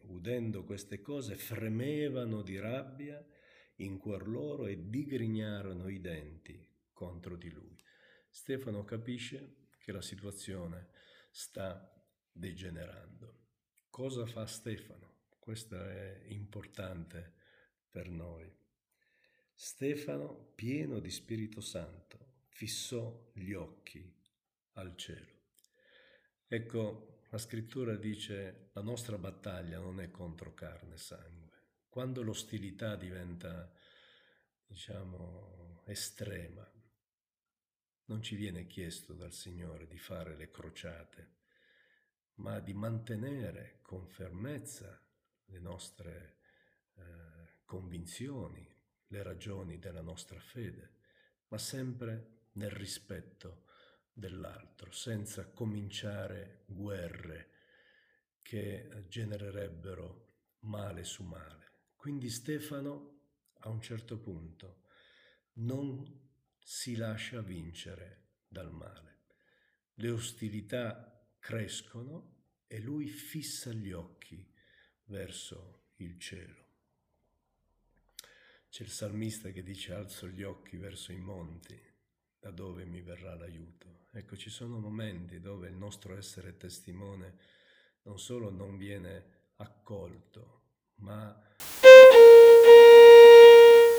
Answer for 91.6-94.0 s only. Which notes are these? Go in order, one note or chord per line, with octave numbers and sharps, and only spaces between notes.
C5
A#4
A#4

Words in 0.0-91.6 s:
udendo queste cose, fremevano di rabbia in cuor loro e digrignarono i denti contro di lui. Stefano capisce che la situazione sta degenerando. Cosa fa Stefano? Questo è importante per noi. Stefano, pieno di Spirito Santo, fissò gli occhi al cielo. Ecco, la scrittura dice la nostra battaglia non è contro carne e sangue. Quando l'ostilità diventa, diciamo, estrema, non ci viene chiesto dal Signore di fare le crociate, ma di mantenere con fermezza le nostre eh, convinzioni, le ragioni della nostra fede, ma sempre nel rispetto dell'altro, senza cominciare guerre che genererebbero male su male. Quindi Stefano a un certo punto non si lascia vincere dal male. Le ostilità crescono e lui fissa gli occhi verso il cielo. C'è il salmista che dice alzo gli occhi verso i monti, da dove mi verrà l'aiuto. Ecco, ci sono momenti dove il nostro essere testimone non solo non viene accolto, ma